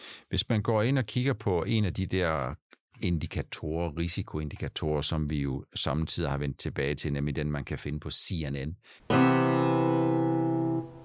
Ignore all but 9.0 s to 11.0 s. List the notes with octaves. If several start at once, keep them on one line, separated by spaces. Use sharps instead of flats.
C3 E3 B3